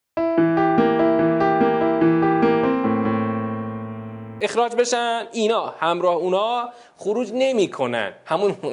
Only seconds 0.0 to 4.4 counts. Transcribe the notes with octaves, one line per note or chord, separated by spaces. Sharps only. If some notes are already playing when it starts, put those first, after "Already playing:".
E4
E3
G4
A#3
E4
E3
G4
A#3
E4
E3
G4
A#3
C4
A2
A2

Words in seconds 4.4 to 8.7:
اخراج بشن اینا همراه اونا خروج نمی‌کنن. همون